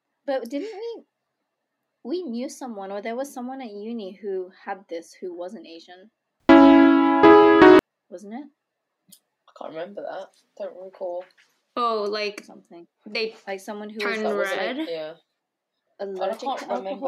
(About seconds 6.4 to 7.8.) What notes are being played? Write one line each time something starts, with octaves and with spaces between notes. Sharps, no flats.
C#4 E4
E4 G#4
D#4 F#4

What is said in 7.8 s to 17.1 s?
wasn't it? I can't remember that. Don't recall. Oh, like Something. they Like someone who Turn was That wasn't red? it. Yeah. I allergic can't to remember.